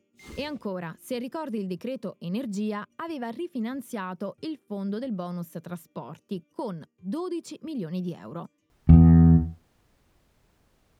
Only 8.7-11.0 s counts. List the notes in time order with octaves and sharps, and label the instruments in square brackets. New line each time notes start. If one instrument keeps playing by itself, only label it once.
[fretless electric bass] E2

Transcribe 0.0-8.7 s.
E ancora, se ricordi il decreto energia aveva rifinanziato il fondo del bonus trasporti con 12 milioni di euro.